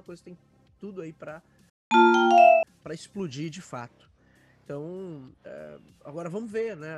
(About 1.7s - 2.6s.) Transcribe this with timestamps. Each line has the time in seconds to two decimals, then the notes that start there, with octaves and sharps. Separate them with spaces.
1.91 A#3 F4 A5
2.14 G5
2.31 F5
2.38 E5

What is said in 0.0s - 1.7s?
a coisa tem tudo aí para